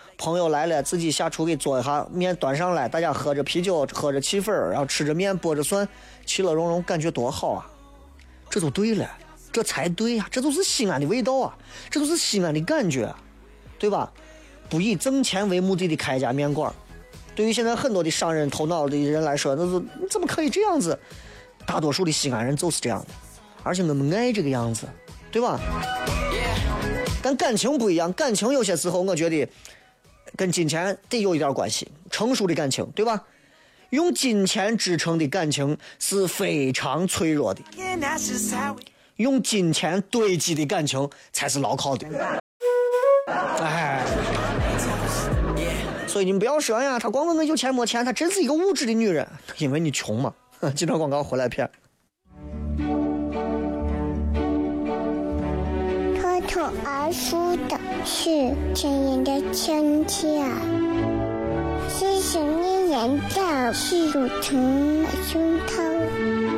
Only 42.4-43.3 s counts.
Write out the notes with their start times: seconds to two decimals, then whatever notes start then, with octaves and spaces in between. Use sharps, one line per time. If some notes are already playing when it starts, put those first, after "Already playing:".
42.62 B4
42.92 B4
43.03 C#5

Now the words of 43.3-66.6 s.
哎，所以你们不要说呀，他光问我有钱没钱，他真是一个物质的女人，因为你穷嘛。这段广告回来片。脱而出的是甜人的亲切，是想念人的是乳疼的胸膛，